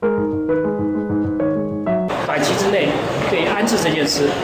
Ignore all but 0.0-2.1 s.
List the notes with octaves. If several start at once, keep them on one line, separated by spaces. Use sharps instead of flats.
G#3 A#4
G#2
G#2
D#3 B4
G#3
G#2
G#3
G#2
G#2
D#3 C#5
G#3
G#2
F#3 E5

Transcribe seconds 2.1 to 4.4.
短期之内对安置这件事